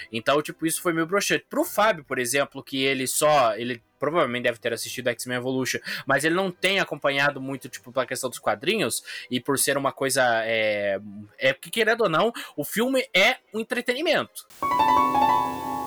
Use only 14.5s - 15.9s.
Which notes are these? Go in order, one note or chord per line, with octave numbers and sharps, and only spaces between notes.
C#6
B5
A5
B5
C#6
G#5
A5
B5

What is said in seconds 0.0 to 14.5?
Então, tipo, isso foi meio broxante. Pro Fábio, por exemplo, que ele só. Ele provavelmente deve ter assistido X-Men Evolution, mas ele não tem acompanhado muito, tipo, pela questão dos quadrinhos, e por ser uma coisa. É, é porque, querendo ou não, o filme é um entretenimento.